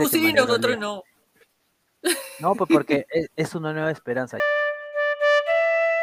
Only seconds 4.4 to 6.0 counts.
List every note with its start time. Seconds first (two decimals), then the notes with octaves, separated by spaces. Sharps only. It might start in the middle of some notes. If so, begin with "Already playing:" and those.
Already playing: D5
4.94 D5
5.19 D5
5.46 E5